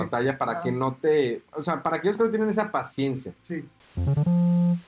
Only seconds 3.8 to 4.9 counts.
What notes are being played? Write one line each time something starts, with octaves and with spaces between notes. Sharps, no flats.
F2
C#3
D3
F3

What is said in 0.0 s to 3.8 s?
batalla para Ah. que no te. O sea, para aquellos que no tienen esa paciencia. Sí,